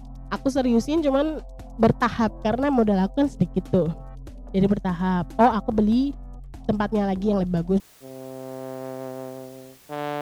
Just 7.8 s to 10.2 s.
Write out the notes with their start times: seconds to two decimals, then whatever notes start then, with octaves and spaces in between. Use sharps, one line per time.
8.03 C3
9.90 D3